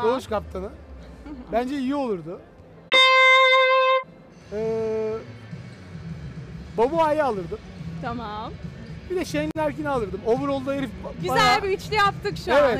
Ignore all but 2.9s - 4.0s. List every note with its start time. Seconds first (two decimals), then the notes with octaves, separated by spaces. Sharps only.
2.94 C5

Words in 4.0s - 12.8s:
Ee, Babuay'ı alırdım. Tamam. Bir de Shane Larkin'i alırdım. Overall'da herif Güzel bayağı- bir üçlü yaptık şu an Evet.